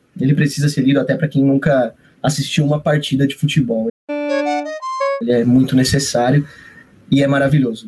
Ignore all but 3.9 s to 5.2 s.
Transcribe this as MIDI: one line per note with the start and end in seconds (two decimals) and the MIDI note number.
4.09 4.66 62
4.29 4.40 73
4.45 4.59 78
4.64 4.79 75
4.81 5.06 84
5.01 5.16 73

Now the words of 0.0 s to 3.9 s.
ele precisa ser lido até para quem nunca assistiu uma partida de futebol.